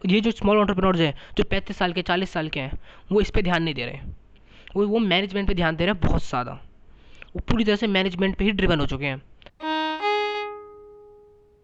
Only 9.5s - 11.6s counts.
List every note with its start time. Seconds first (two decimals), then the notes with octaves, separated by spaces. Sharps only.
9.62 D#4
10.02 G#4